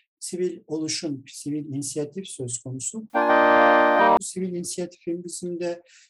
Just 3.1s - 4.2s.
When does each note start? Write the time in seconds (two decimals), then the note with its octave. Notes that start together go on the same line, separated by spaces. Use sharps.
3.14 A#3 D4 F4 G5
3.21 G#5
3.29 D#5 G5
3.99 G3 A#3 D#4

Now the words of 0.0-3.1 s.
sivil oluşum, sivil inisiyatif söz konusu.